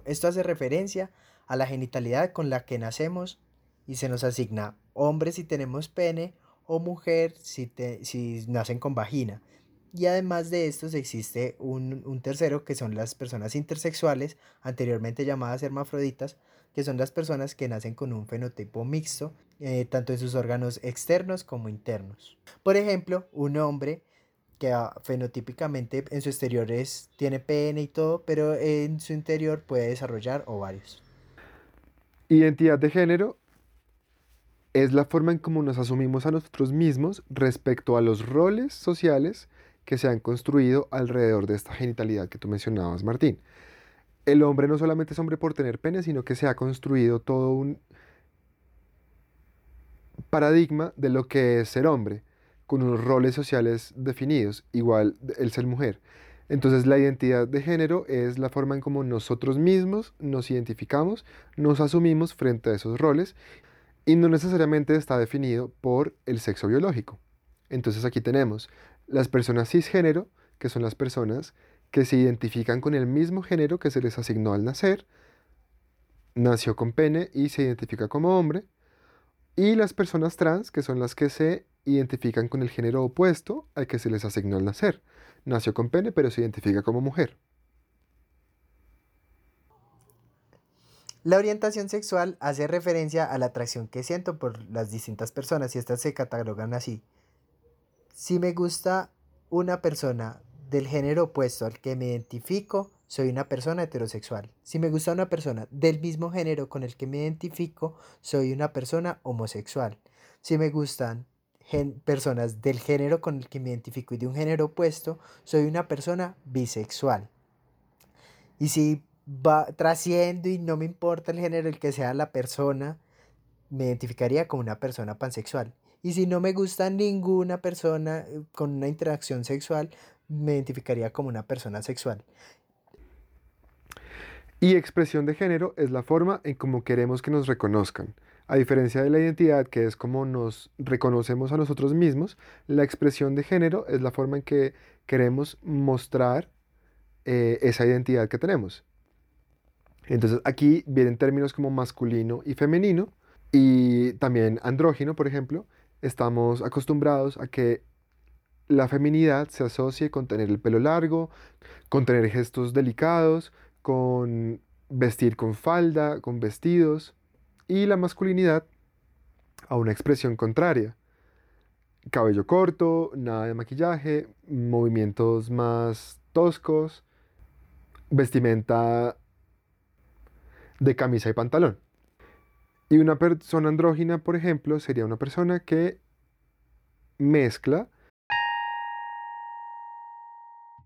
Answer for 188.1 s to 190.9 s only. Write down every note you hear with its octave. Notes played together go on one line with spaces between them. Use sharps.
G#5 A#5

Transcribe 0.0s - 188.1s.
Esto hace referencia a la genitalidad con la que nacemos y se nos asigna hombre si tenemos pene o mujer si, si nacen con vagina. Y además de estos existe un, un tercero que son las personas intersexuales, anteriormente llamadas hermafroditas, que son las personas que nacen con un fenotipo mixto, eh, tanto en sus órganos externos como internos. Por ejemplo, un hombre que ah, fenotípicamente en su exterior es, tiene pene y todo, pero en su interior puede desarrollar ovarios. Identidad de género es la forma en cómo nos asumimos a nosotros mismos respecto a los roles sociales que se han construido alrededor de esta genitalidad que tú mencionabas, Martín el hombre no solamente es hombre por tener pene, sino que se ha construido todo un paradigma de lo que es ser hombre, con unos roles sociales definidos, igual el ser mujer. Entonces la identidad de género es la forma en cómo nosotros mismos nos identificamos, nos asumimos frente a esos roles y no necesariamente está definido por el sexo biológico. Entonces aquí tenemos las personas cisgénero, que son las personas que se identifican con el mismo género que se les asignó al nacer, nació con pene y se identifica como hombre, y las personas trans, que son las que se identifican con el género opuesto al que se les asignó al nacer, nació con pene pero se identifica como mujer. La orientación sexual hace referencia a la atracción que siento por las distintas personas y estas se catalogan así. Si me gusta una persona del género opuesto al que me identifico, soy una persona heterosexual. Si me gusta una persona del mismo género con el que me identifico, soy una persona homosexual. Si me gustan personas del género con el que me identifico y de un género opuesto, soy una persona bisexual. Y si va trasciendo y no me importa el género el que sea la persona, me identificaría como una persona pansexual. Y si no me gusta ninguna persona eh, con una interacción sexual, me identificaría como una persona sexual. Y expresión de género es la forma en cómo queremos que nos reconozcan. A diferencia de la identidad, que es como nos reconocemos a nosotros mismos, la expresión de género es la forma en que queremos mostrar eh, esa identidad que tenemos. Entonces aquí vienen términos como masculino y femenino y también andrógino, por ejemplo. Estamos acostumbrados a que la feminidad se asocie con tener el pelo largo, con tener gestos delicados, con vestir con falda, con vestidos, y la masculinidad a una expresión contraria. Cabello corto, nada de maquillaje, movimientos más toscos, vestimenta de camisa y pantalón. Y una persona andrógina, por ejemplo, sería una persona que mezcla